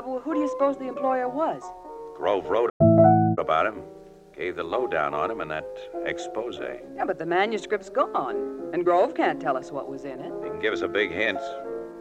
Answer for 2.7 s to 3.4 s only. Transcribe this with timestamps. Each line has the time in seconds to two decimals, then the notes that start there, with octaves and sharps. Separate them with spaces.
2.80 A2 E3 E5
2.98 E5
3.04 F#5